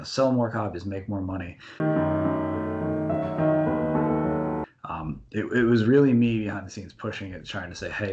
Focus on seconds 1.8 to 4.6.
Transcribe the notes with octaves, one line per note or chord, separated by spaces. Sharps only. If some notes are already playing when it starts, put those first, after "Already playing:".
Already playing: D#3 A3 G4
F#2
F#2
A3
D#3
F#3 E5
D#3 D#5
D#2 B4
D#2 A4
F#3